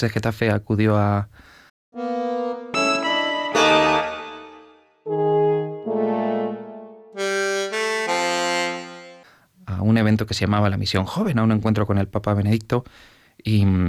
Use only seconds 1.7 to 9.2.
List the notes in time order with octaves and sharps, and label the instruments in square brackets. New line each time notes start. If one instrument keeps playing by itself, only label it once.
[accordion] A#3 B3
[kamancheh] C#4 A4 [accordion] E4 [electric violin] E6
[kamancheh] D4 D#5 [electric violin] B5
[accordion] D#2 D#4 F#6 [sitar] A3 A#3 [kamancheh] G#5 A5 [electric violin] D#6
[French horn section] D#3 G#4
A#2 G#3 A3
[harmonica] G3
A3
F3 C4